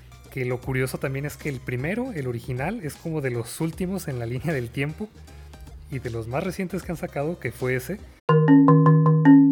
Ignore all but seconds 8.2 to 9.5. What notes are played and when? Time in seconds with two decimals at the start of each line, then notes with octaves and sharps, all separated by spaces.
8.29 D#3 A#4
8.48 C#4
8.68 D#3
8.86 D#3
9.06 D#3
9.25 C#4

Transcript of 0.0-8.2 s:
Que lo curioso también es que el primero, el original, es como de los últimos en la línea del tiempo. Y de los más recientes que han sacado, que fue ese,